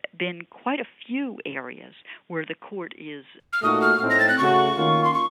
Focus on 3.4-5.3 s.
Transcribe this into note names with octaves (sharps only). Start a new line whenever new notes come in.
F6
A#2 A3 D#4 F#4 D#6
F6
A2 A3 C4 D#4
A#6
A6
F#6
C#3 A3 C#4 F#4 C#6
D#3 A#3 C#4 F4
C6
C#6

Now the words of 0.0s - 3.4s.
been quite a few areas where the court is